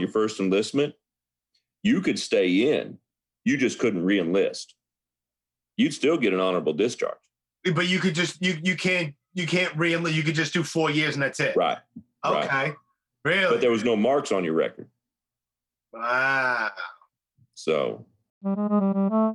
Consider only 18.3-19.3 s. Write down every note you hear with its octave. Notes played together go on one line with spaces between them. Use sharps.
G3
G#3
G#3
G3
G3
A3